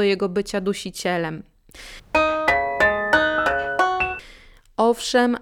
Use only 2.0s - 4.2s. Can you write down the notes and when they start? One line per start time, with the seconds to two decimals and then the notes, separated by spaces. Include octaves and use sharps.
2.15 D#4 D#7
2.48 C#3 B6
2.80 G#3 A6
3.13 D#4 F#6
3.38 E6
3.46 C#3 F#6
3.79 F#4
4.00 E7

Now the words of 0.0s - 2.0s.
jego bycia dusicielem.